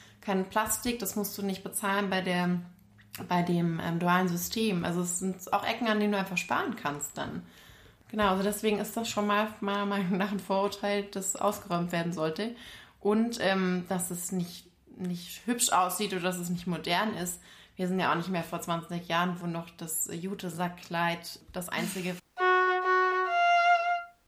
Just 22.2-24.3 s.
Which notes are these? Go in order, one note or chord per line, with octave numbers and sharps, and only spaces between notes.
F#4
F#4
F5